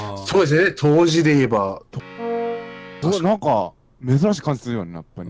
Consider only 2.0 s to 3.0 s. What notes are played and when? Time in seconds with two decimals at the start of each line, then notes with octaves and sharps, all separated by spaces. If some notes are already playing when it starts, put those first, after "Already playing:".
Already playing: C3 F#3 C#4 F#4 A#4
2.18 A#3